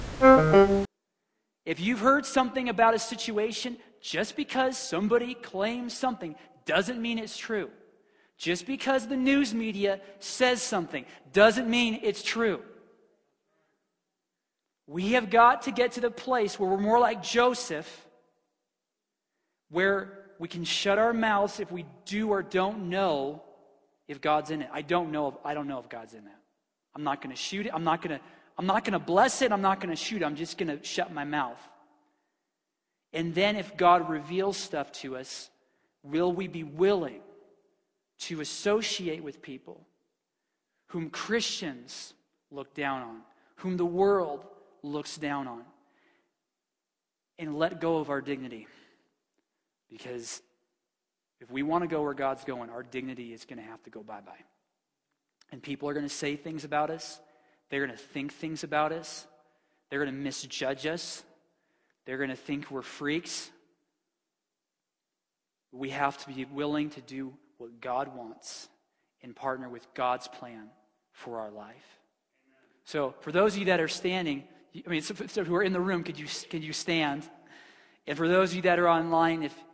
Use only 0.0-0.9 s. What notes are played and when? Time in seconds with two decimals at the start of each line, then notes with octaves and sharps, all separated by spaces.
0.22 C4
0.37 D#3
0.53 G3
0.68 G3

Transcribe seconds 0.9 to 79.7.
If you've heard something about a situation, just because somebody claims something doesn't mean it's true. Just because the news media says something doesn't mean it's true. We have got to get to the place where we're more like Joseph, where we can shut our mouths if we do or don't know if God's in it. I don't know if, I don't know if God's in that. I'm not going to shoot it. I'm not going to I'm not going to bless it. I'm not going to shoot it. I'm just going to shut my mouth. And then if God reveals stuff to us, will we be willing to associate with people whom Christians look down on, whom the world looks down on, and let go of our dignity? Because if we want to go where God's going, our dignity is going to have to go bye bye. And people are going to say things about us, they're going to think things about us, they're going to misjudge us, they're going to think we're freaks. We have to be willing to do what God wants and partner with God's plan for our life. So, for those of you that are standing, I mean, so, so who are in the room, could you, could you stand? And for those of you that are online, if